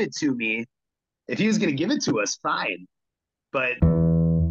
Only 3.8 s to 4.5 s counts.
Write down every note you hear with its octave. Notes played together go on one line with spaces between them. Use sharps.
E2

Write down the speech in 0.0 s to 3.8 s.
it to me, if he was gonna give it to us, fine. But